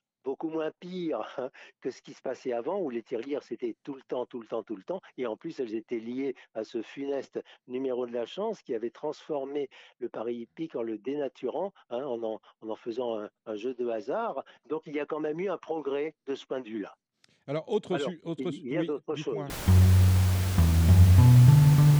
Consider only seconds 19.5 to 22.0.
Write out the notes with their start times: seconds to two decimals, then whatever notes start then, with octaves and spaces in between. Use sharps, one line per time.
19.68 F#2
20.58 E2
20.88 F#2
21.18 B2
21.48 D3
21.78 D3